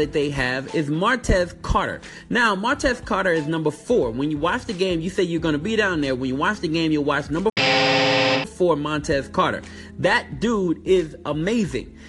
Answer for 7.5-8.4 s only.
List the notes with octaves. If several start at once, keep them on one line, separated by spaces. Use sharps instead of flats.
C#3 C4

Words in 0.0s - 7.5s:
that they have is Martez Carter. Now, Martez Carter is number four. When you watch the game, you say you're going to be down there. When you watch the game, you'll watch number